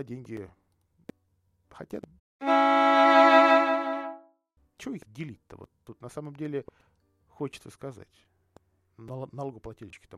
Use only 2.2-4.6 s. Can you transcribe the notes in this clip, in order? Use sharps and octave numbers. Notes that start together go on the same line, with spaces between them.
C#4 E4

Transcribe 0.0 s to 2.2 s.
деньги... Хотя,